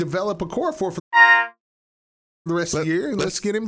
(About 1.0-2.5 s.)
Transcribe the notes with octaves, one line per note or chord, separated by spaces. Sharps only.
A#3 F4 A#5